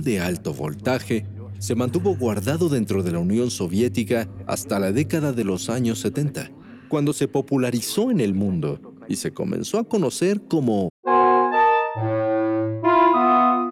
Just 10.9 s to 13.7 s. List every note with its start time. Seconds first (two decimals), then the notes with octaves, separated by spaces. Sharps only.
11.06 B3 F#4 A#4 C5 G#5
11.51 A#4 D#5 A5
11.98 A2
12.84 E4 F4
13.14 B3 F4 E5 D#6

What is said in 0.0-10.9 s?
de alto voltaje, se mantuvo guardado dentro de la Unión Soviética hasta la década de los años 70 cuando se popularizó en el mundo y se comenzó a conocer como